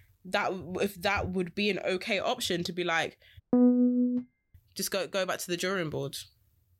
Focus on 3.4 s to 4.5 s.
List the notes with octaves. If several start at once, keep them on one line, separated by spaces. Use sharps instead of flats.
B3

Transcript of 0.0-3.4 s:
that if that would be an okay option to be like